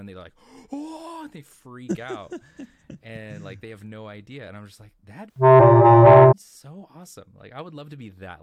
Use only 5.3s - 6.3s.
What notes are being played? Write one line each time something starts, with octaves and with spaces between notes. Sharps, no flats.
C3
A#2
A#2
C3